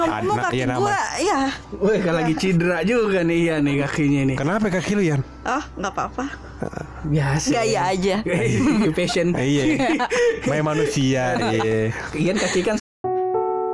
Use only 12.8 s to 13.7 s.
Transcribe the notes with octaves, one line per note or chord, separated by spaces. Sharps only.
F#4
A4